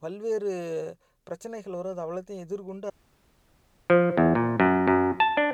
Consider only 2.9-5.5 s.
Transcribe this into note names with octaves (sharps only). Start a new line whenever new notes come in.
F3
E2
A#2
F#2
F#2
A5
D4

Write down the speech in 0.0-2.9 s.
பல்வேறு பிரச்சனைகள் வரும். அது அவ்வளோத்தையும் எதிர்கொண்டு